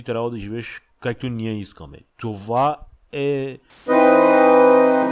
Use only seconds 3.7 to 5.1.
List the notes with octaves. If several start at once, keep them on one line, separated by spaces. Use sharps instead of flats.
E3 C4 D#4 B4 D#5